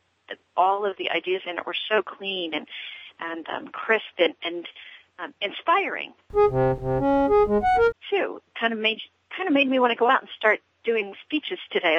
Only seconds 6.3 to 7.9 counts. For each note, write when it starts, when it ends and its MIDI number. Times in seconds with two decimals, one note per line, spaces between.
6.36 6.45 68
6.49 6.72 48
6.78 6.98 48
6.99 7.26 61
7.29 7.43 68
7.47 7.58 56
7.63 7.76 78
7.78 7.87 70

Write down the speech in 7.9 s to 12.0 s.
too. Kind of made kind of made me want to go out and start doing speeches today.